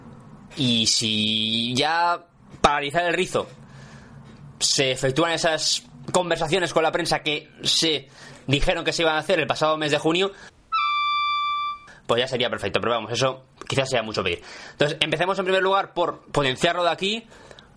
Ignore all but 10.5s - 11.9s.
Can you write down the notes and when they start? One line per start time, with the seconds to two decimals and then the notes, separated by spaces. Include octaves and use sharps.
10.72 E6
10.78 D6